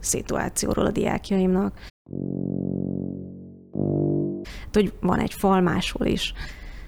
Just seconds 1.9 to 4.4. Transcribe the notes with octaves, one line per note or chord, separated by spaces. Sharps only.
F#1
G1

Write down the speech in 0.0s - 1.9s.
szituációról a diákjaimnak,